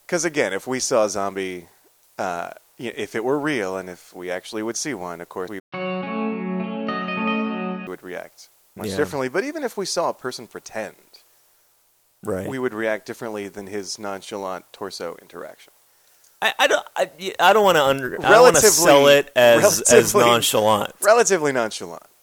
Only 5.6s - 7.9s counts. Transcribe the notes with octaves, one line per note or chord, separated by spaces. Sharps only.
F#3 C#5
A3 C#4
F#3
A3 C#4
F#3 D#5
D#5
A3 C#4
D#5
F#3